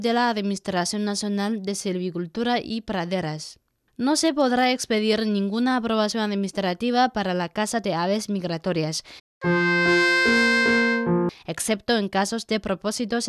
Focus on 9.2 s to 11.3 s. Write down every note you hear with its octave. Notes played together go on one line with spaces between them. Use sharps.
F3 C5
F4
A#3
A#3
F3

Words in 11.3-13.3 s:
excepto en casos de propósitos